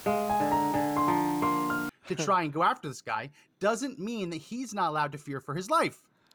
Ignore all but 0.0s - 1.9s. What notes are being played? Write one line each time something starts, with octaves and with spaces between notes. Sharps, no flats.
G#3 F5
G#5
D3
A#5
D3 G#5
C6
F3 A#5
A#3 C6
F6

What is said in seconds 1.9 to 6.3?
to try and go after this guy doesn't mean that he's not allowed to fear for his life.